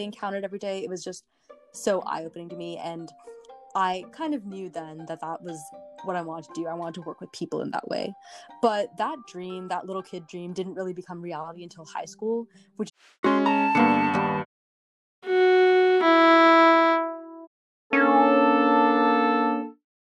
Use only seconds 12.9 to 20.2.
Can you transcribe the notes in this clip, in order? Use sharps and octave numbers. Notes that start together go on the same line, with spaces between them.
G#3 C#4 F#4 C6
A5 A#5
G2 D3 A#3 B3 C#7
D#2 G3
F#4
E4
A#3 C#4 D4 A4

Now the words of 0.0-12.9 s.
encountered every day. It was just so eye opening to me. And I kind of knew then that that was what I wanted to do. I wanted to work with people in that way. But that dream, that little kid dream, didn't really become reality until high school, which